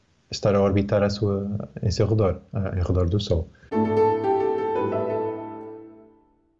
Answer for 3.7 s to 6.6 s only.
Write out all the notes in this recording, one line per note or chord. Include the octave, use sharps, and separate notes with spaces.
A2 A3 D4 A4
A4
A4
G4
A4
A4
A2 G3 D4 B4
E5
A4